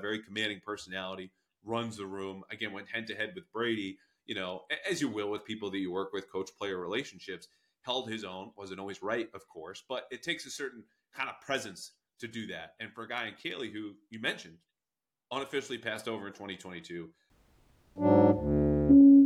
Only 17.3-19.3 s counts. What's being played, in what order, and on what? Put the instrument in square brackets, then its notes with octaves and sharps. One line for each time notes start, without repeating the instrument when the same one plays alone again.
[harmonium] G#2 F#3 D4
D2
[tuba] C#4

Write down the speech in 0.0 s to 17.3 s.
very commanding personality, runs the room. Again, went head to head with Brady. You know, as you will with people that you work with, coach player relationships held his own. Wasn't always right, of course, but it takes a certain kind of presence to do that. And for a guy in Caley, who you mentioned, unofficially passed over in 2022,